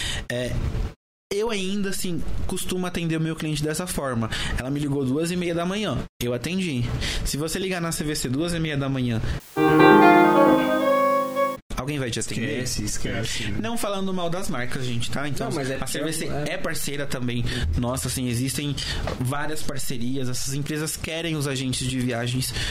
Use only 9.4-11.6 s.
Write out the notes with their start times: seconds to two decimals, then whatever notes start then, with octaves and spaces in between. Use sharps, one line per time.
9.57 D#3 G4
9.68 D#3
9.79 F3 G4
9.90 G#3
10.01 F4
10.13 F4
10.24 D#4
10.35 C#4
10.46 C4 D#4
10.57 D#4
10.69 D#4
10.80 C#5
11.36 C#5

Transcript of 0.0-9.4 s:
É, eu ainda, assim, costumo atender o meu cliente dessa forma. Ela me ligou duas e meia da manhã. Eu atendi. Se você ligar na CVC duas e meia da manhã,